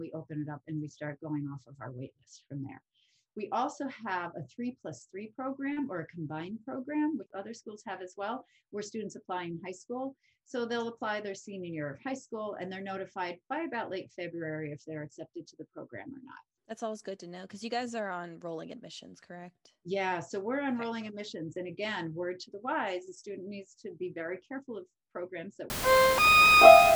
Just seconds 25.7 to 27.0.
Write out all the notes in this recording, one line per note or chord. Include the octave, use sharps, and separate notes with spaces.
C5
D#6
E5 F5 G5